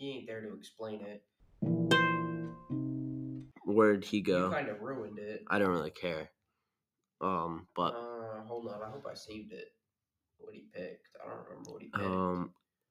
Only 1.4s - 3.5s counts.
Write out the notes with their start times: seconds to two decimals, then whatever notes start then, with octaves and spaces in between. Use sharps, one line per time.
1.62 A#1 A#2 E3
1.91 C5
2.70 C3 D#4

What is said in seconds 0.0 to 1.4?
He ain't there to explain it.